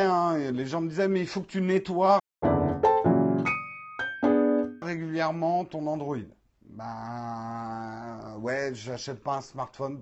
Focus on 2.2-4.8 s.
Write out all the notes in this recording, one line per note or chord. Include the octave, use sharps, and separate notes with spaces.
F#1 E2 D3 E4 D5
A4 C5 G5 A5
A#2 C#3 E3 F#3
D#6 C#7 D#7
G6
B3 D4 G#4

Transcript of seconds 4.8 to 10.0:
régulièrement ton Android. Ben ouais, j'achète pas un smartphone